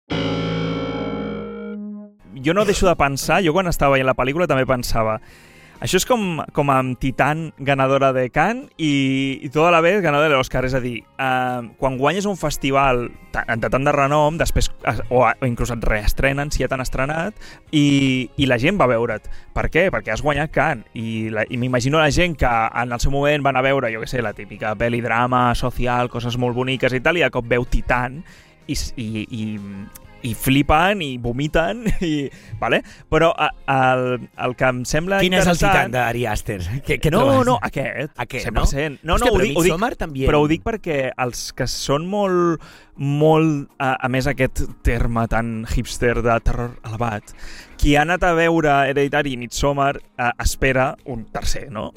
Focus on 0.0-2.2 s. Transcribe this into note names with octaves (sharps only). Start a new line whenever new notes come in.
A1 G2 E3 C4 C#4 G#4 A#4
G#3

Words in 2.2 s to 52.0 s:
jo no deixo de pensar, jo quan estava veient la pel·lícula també pensava Això és com, com amb Titan, ganadora de Cannes, i, i tota la vez ganadora de l'Oscar. És a dir, eh, quan guanyes un festival de tant de renom, després, es- o, o inclús et reestrenen, si ja t'han estrenat, i, i la gent va veure't. Per què? Perquè has guanyat Cannes. I, la- i m'imagino la gent que en el seu moment van a veure, jo què sé, la típica pel·li drama social, coses molt boniques i tal, i de cop veu Titan, i, i, i, i flipen i vomiten i, vale? però a, el, el que em sembla Quin és el interessant titán d'Ari Aster? Què, què no, trobes? no, aquest, Aquest, 100%. No, no, Hòstia, ho però dic, ho dic, també. però ho dic perquè els que són molt, molt, a, a més aquest terme tan hipster de terror elevat, qui ha anat a veure Hereditary i Midsommar eh, espera un tercer, no?